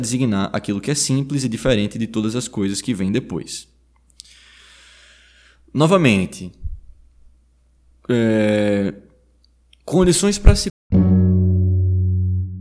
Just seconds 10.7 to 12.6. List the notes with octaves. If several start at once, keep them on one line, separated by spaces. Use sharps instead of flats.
F#2 F#3 D4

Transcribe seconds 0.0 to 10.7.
a designar aquilo que é simples e diferente de todas as coisas que vêm depois. Novamente, é, condições para se